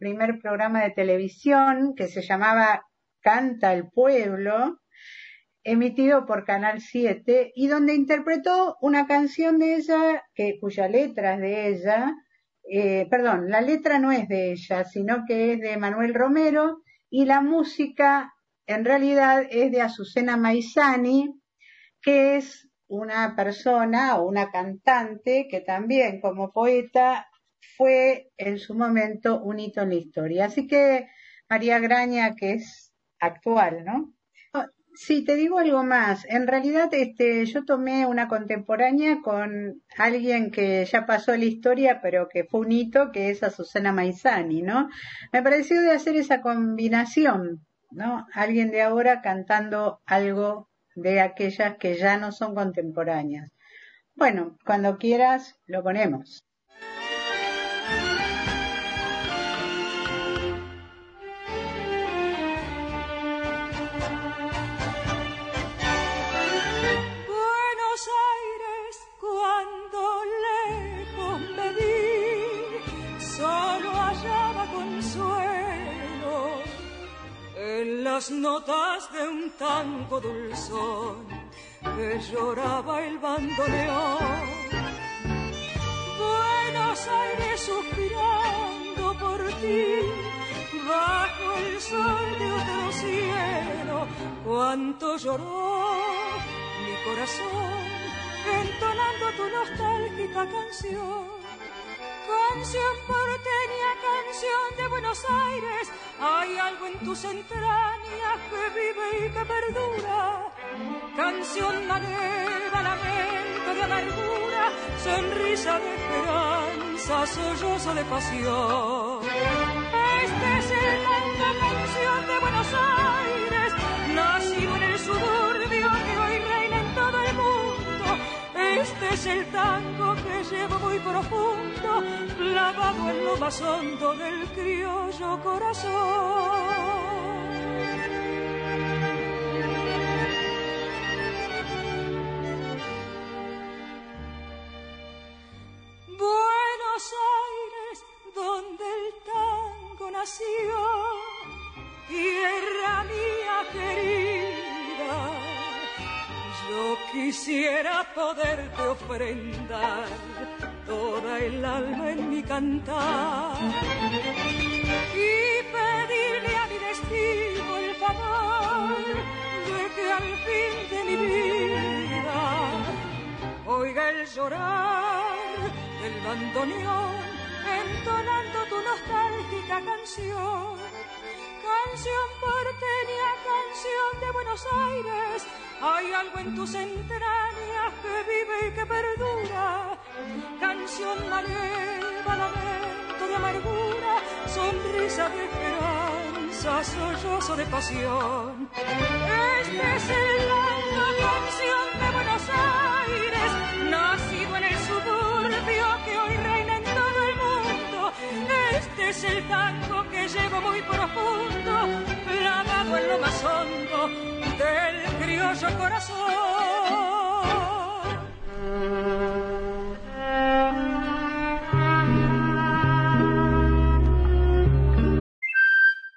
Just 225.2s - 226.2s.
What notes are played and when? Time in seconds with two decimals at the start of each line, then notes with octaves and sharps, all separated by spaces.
225.43 C7
225.48 E7
225.54 G6